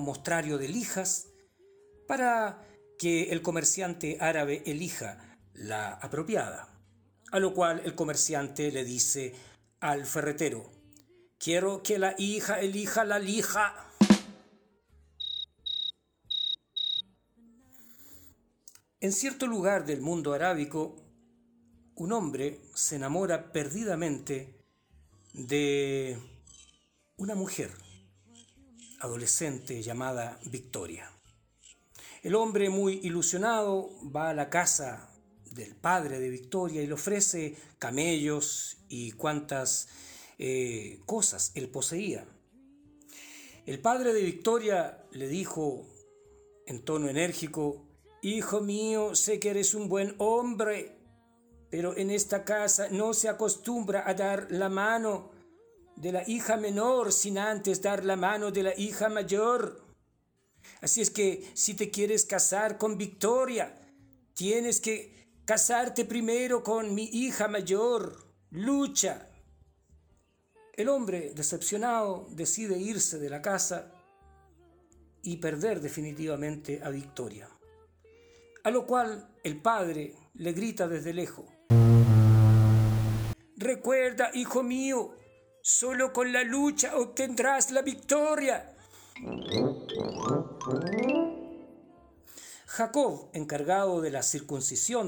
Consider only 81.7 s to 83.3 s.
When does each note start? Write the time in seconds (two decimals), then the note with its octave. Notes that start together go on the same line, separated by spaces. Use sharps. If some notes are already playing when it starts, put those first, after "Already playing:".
Already playing: A#2
82.08 A2